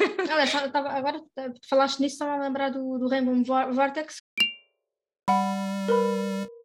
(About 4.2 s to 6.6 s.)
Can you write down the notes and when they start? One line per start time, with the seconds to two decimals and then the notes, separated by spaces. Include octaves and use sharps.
4.38 D7 F7
5.28 G3 F#5 B5
5.88 A#4 B4 B5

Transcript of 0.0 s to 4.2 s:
Olha, só estava- agora tu falaste nisso, estava a lembrar do, do Rainbow Vor- Vortex,